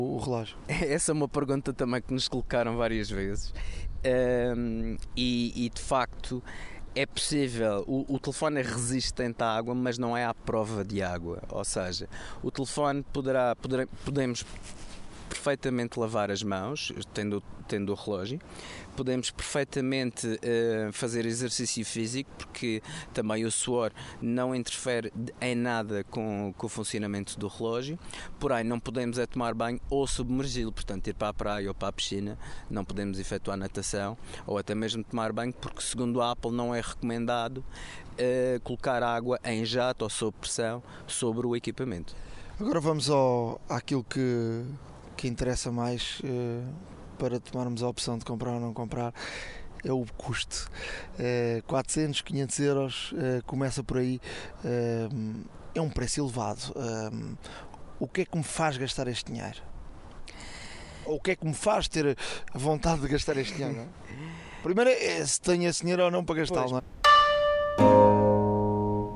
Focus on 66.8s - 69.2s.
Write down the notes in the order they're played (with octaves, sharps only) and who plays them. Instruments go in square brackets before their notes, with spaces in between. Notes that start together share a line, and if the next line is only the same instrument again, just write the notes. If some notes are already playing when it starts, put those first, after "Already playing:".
[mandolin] D5
[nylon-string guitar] G#2 C4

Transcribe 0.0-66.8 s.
o relógio? Essa é uma pergunta também que nos colocaram várias vezes um, e, e, de facto é possível, o, o, telefone é resistente à água, mas não é à prova de água. Ou seja, o telefone poderá, poderá podemos perfeitamente lavar as mãos, tendo, tendo o relógio. Podemos perfeitamente uh, fazer exercício físico, porque também o suor não interfere em nada com, com o funcionamento do relógio. Porém, não podemos é tomar banho ou submergi-lo, portanto, ir para a praia ou para a piscina, não podemos efetuar natação ou até mesmo tomar banho, porque, segundo a Apple, não é recomendado uh, colocar água em jato ou sob pressão sobre o equipamento. Agora vamos ao, àquilo que que interessa mais uh, para tomarmos a opção de comprar ou não comprar é o custo. Uh, 400, 500 euros, uh, começa por aí. Uh, é um preço elevado. o que é que me faz gastar este dinheiro? Ou o que é que me faz ter vontade de gastar este dinheiro? Primeiro é se tenho esse dinheiro ou não para gastar, não é?